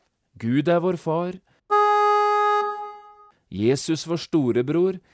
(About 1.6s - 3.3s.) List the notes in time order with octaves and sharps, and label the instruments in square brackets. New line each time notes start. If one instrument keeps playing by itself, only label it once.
[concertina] G#4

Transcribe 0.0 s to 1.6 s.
Gud er vår far,